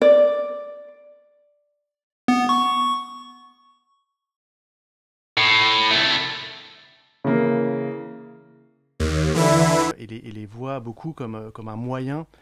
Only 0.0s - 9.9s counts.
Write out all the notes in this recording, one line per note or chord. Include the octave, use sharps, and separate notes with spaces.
D5
B3
C#6
A2
C2 A3
C#3 E3 A#3
D#2
D3 E3 E4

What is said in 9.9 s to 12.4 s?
et, les, les, voient beaucoup comme, comme un moyen,